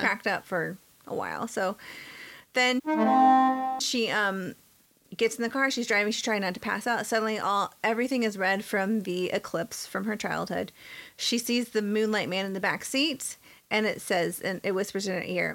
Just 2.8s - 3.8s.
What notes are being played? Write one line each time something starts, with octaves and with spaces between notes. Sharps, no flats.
D#4
A3
C4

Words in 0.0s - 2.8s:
cracked up for a while. So then